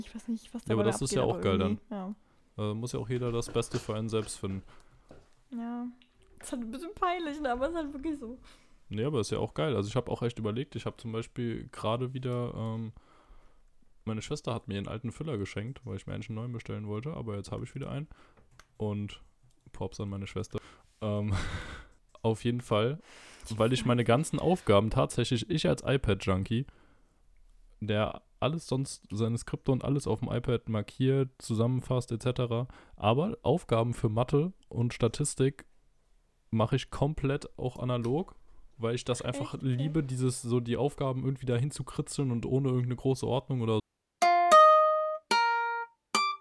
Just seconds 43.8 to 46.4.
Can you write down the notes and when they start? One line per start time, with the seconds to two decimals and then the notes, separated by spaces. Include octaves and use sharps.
44.22 F4
44.52 D#5
45.31 A#4
46.15 D6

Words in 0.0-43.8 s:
Ich weiß nicht, was da Ja, aber das mir ist ja abgeht, auch geil irgendwie, Ja. Äh, muss ja auch jeder das Beste für einen selbst finden. ja. Ist halt ein bisschen peinlich, ne? aber es ist halt wirklich so. Nee, aber ist ja auch geil. Also ich habe auch echt überlegt, ich habe zum Beispiel gerade wieder, ähm, meine Schwester hat mir einen alten Füller geschenkt, weil ich mir eigentlich einen neuen bestellen wollte, aber jetzt habe ich wieder einen. Und Props an meine Schwester. Ähm, auf jeden Fall, weil ich meine ganzen Aufgaben tatsächlich, ich als iPad-Junkie, der alles sonst, seine Skripte und alles auf dem iPad markiert, zusammenfasst etc. Aber Aufgaben für Mathe und Statistik mache ich komplett auch analog, weil ich das einfach Echt? Liebe, dieses so die Aufgaben irgendwie dahin zu kritzeln und ohne irgendeine große Ordnung oder